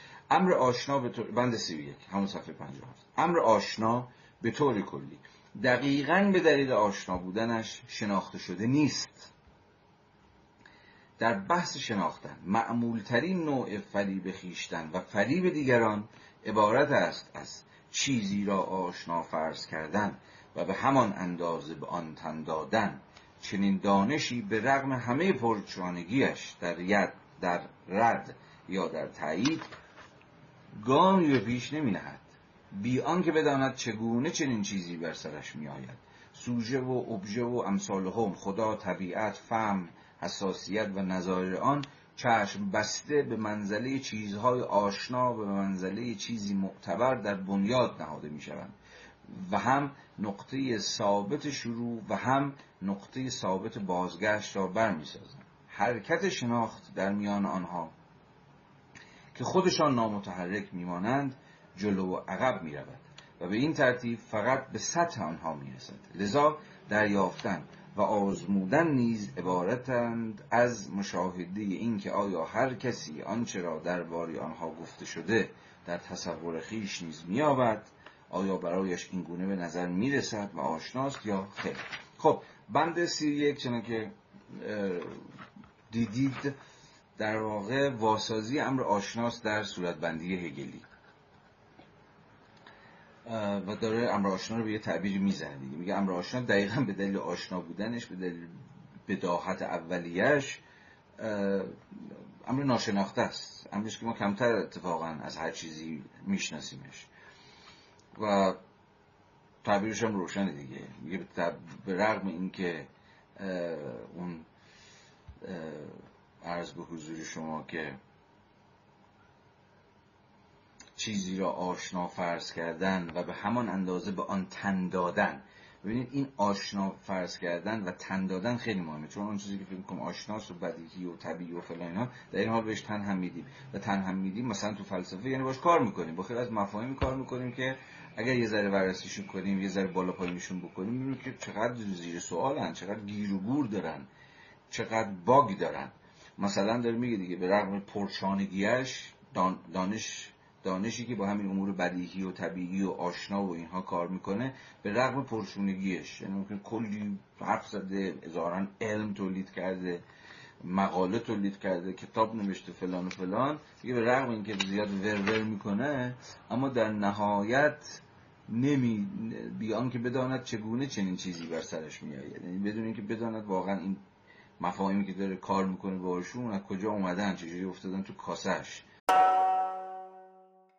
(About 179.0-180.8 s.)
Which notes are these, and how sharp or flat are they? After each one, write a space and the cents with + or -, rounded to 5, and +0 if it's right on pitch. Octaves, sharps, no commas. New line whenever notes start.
F#3 +25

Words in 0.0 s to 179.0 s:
امر آشنا به طور بند 31 همون صفحه 57 امر آشنا به طور کلی. دقیقا به دلیل آشنا بودنش شناخته شده نیست. در بحث شناختن. معمولترین نوع فریب خیشتن و فریب دیگران عبارت است از چیزی را آشنا فرض کردن و به همان اندازه به آن تن دادن. چنین دانشی به رغم همه پرچانگیش در ید در رد یا در تایید گامی به پیش نمی نهد بی آنکه بداند چگونه چنین چیزی بر سرش می آید سوژه و ابژه و امثال هم خدا طبیعت فهم حساسیت و نظایر آن چشم بسته به منزله چیزهای آشنا و به منزله چیزی معتبر در بنیاد نهاده می شوند و هم نقطه ثابت شروع و هم نقطه ثابت بازگشت را برمی سازند حرکت شناخت در میان آنها که خودشان نامتحرک میمانند جلو و عقب می رود و به این ترتیب فقط به سطح آنها می رسد لذا دریافتن و آزمودن نیز عبارتند از مشاهده این که آیا هر کسی آنچه را درباره آنها گفته شده در تصور خیش نیز مییابد؟ آیا برایش این گونه به نظر می‌رسد و آشناست یا خیر؟ خب بند سی یک چنان که دیدید در واقع واسازی امر آشناست در صورتبندی هگلی. و داره امر آشنا رو به یه تعبیری می‌زنه دیگه. میگه امر آشنا دقیقا به دلیل آشنا بودنش به دلیل بداهت اولیش امر ناشناخته است. امریش که ما کمتر اتفاقا از هر چیزی میشناسیمش. و تعبیرش هم روشنه دیگه. میگه به رغم اینکه اون عرض به حضور شما که چیزی را آشنا فرض کردن و به همان اندازه به آن تن دادن. ببینید این آشنا فرض کردن و تن دادن خیلی مهمه. چون اون چیزی که فکر کنم آشناس و بدیهی و طبیعی و فلان اینا در این حال بهش تن هم میدیم. و تن هم میدیم مثلا تو فلسفه یعنی باش کار می‌کنیم. با خیلی از مفاهیم کار می‌کنیم که اگر یه ذره بررسیشون کنیم یه ذره بالا پایینشون بکنیم می‌بینیم که چقدر زیر سوالن چقدر گیر و گور دارن چقدر باگ دارن. مثلا داره میگه دیگه به رغم پرچانگیش دانش دانشی که با همین امور بدیهی و طبیعی و آشنا و اینها کار می‌کنه به رغم پرشونگیش یعنی ممکن کلی حرف زده هزاران علم تولید کرده مقاله تولید کرده کتاب نوشته فلان و فلان دیگه به رغم اینکه زیاد ورور می‌کنه اما در نهایت نمی بیان که بداند چگونه چنین چیزی بر سرش میآید. یعنی بدون اینکه بداند واقعا این مفاهیمی که داره کار می‌کنه باشون از کجا اومدن چجوری افتادن تو کاسش